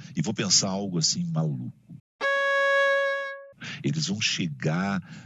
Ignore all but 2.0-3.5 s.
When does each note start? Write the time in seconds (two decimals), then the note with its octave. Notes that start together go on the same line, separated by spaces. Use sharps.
2.21 C#5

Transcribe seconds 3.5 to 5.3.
Eles vão chegar